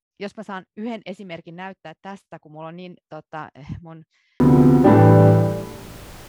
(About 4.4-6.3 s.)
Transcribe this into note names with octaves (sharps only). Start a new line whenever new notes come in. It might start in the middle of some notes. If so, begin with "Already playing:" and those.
Already playing: D2 C3 F3 B3
A2 E3 G3 D4 G4